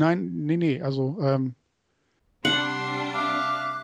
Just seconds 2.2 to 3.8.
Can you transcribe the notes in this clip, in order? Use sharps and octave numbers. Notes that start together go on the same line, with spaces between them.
C3 G3 D4 F#5 C6
E5 F5 D6 F#6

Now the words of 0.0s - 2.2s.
Nein, nee, nee. Also ähm,